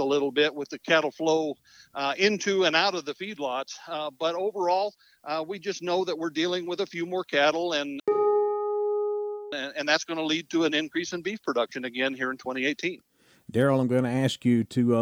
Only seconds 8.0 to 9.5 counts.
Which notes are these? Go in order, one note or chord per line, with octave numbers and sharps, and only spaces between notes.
G#4